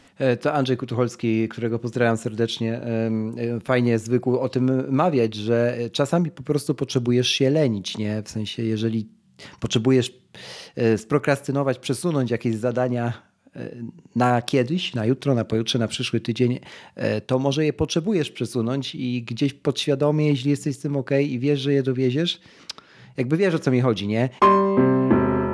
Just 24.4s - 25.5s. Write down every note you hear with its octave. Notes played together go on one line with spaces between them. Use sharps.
G3 C6
C3
E1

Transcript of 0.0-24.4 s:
E, to Andrzej Kutucholski, którego pozdrawiam serdecznie, e, fajnie zwykł o tym mawiać, że czasami po prostu potrzebujesz się lenić, nie? W sensie, jeżeli potrzebujesz e, sprokrastynować, przesunąć jakieś zadania na kiedyś, na jutro, na pojutrze, na przyszły tydzień, to może je potrzebujesz przesunąć i gdzieś podświadomie, jeśli jesteś z tym ok i wiesz, że je dowieziesz, jakby wiesz o co mi chodzi, nie?